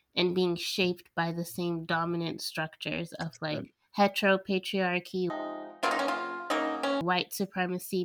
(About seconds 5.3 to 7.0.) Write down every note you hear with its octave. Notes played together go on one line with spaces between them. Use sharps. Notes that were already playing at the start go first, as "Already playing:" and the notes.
Already playing: C3 F3 G#3 D#4
C#3 F#3 A#3 F4
D#4
C#4
F4
C#3 F#3 A#3 D#4
C#4